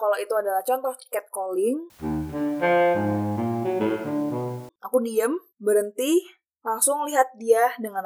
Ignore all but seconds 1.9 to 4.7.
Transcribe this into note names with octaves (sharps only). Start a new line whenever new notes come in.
D#2
D3
F3
G#2
A#2
F#3
A2
D3
B2